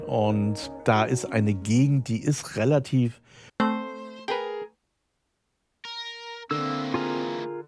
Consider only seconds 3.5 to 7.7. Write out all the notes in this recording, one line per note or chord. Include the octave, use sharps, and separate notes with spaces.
A3 C4 C5
G#4 A#4 B4 G5
A#4
D3 E3 A#3 C4 E6
F4 G#4 A#4